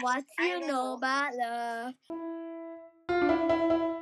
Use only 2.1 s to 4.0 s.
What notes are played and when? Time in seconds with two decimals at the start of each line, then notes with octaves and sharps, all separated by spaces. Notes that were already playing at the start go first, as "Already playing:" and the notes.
Already playing: E4
3.09 F4
3.22 D4
3.29 E4
3.49 E4
3.70 E4